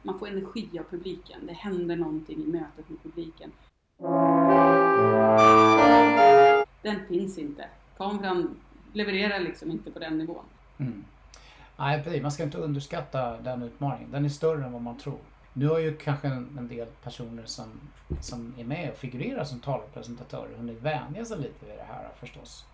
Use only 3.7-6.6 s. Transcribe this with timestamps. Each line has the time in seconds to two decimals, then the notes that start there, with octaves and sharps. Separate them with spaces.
4.01 E3 F3 C#4
4.48 G4
4.96 A2
5.38 D6
5.76 A#3 D4 A#4
6.17 G#4 F5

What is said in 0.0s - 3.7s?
man får energi av publiken. Det händer någonting i mötet med publiken.